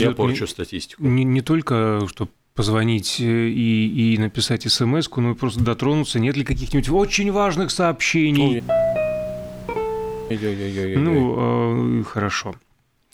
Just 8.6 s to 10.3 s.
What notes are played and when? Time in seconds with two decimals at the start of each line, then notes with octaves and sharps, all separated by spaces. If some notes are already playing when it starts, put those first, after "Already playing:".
Already playing: B1 B2
8.69 E5
8.96 D#5
9.69 A#4
9.76 A4